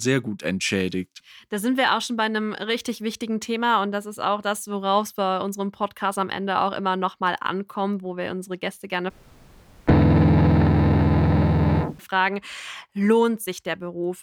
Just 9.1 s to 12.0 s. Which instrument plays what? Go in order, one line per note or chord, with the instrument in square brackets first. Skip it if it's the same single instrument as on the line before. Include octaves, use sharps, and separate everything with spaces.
[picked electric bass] E2 G#2 D3 E3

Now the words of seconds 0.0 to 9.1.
sehr gut entschädigt. Da sind wir auch schon bei einem richtig wichtigen Thema und das ist auch das, worauf es bei unserem Podcast am Ende auch immer nochmal ankommt, wo wir unsere Gäste gerne